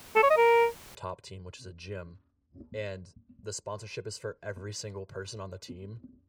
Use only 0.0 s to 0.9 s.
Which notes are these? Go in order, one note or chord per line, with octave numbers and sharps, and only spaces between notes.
A4
C#5
D#5
A#4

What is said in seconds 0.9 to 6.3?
Top Team, which is a gym, and the sponsorship is for every single person on the team,